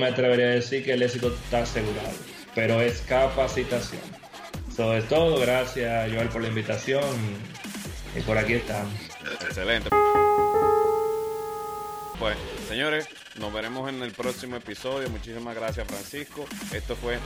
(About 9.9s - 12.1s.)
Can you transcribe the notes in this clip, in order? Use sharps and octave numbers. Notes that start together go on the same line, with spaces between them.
G#4
G#4
G#4
A4
G#4
A4